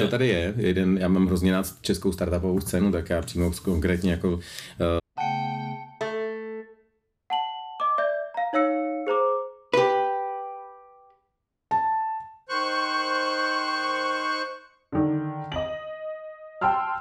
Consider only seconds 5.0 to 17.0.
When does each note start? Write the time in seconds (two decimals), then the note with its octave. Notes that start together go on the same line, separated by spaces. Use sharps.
5.18 C#3 A3 B3 F#5 G5 A5 C#7
6.01 A3
7.30 F#5 A5 F#7
7.80 D#5 D6
7.98 D5 E5 G6
8.34 F5 A#5
8.53 D#4 C#5 F5 E6 C#7
9.07 G#4 C5 A#5 D6
9.74 G4 B4
11.71 A5
12.49 D#3 C5 C#6 F#6
14.92 D3 D#3
15.52 D#5 F#7
16.61 G5 A5 C6 E6 F6